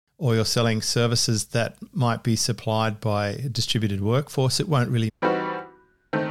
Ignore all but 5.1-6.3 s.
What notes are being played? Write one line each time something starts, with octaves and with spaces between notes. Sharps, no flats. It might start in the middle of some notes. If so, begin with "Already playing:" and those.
E3 G3 C4 D#4 F#4
D#3 A3 C4